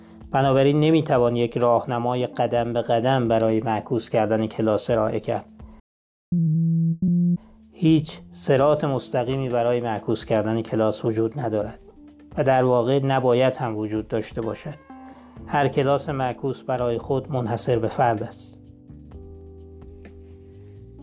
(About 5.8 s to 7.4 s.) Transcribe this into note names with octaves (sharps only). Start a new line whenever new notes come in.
F3
E3
D#3
E3
F#3
F3